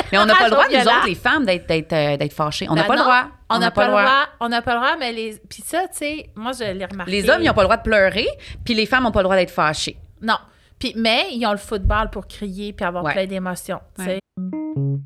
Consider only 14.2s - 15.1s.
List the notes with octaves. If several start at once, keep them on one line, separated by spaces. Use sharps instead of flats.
F#3
D#4
C#3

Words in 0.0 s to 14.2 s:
mais on n'a pas le droit, nous autres, les femmes, d'être, d'être, euh, fâchées. On n'a ben pas le droit. On n'a pas, le droit. On n'a pas le droit, mais les... Puis ça, tu sais, moi, je l'ai remarqué. Les hommes, ils n'ont pas le droit de pleurer, puis les femmes n'ont pas le droit d'être fâchées. Non mais ils ont le football pour crier puis avoir plein d'émotions.